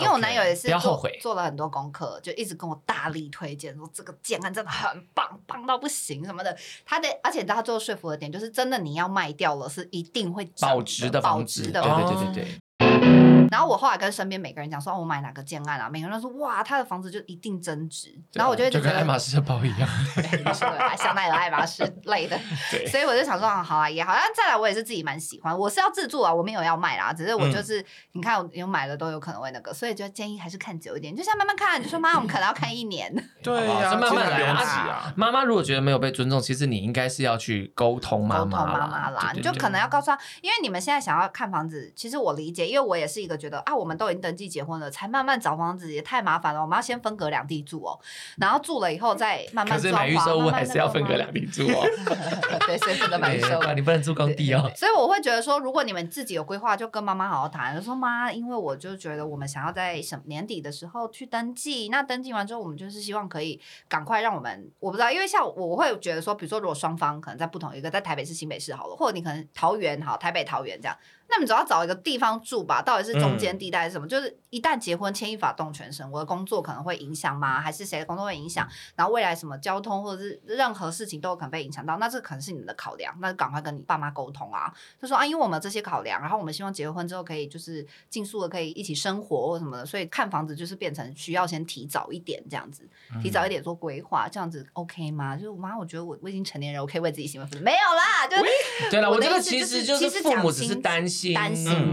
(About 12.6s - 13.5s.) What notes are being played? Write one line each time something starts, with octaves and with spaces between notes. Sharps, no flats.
B2 A3 F#4 A4 C5
D#3 F#3 B3 B4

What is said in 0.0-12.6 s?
因为我男友也是，不要后悔，做了很多功课，就一直跟我大力推荐说这个建案真的很棒，棒到不行什么的。他的，而且他最后说服的点就是，真的你要卖掉了，是一定会保值的保值的。对对对对对。